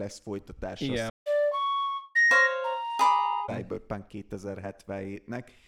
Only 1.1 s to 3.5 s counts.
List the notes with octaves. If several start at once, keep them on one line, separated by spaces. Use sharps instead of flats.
D5
C#6
A#6
C5 C#5 F5
A#5
G#4 B5 D6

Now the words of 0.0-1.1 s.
lesz folytatás Igen.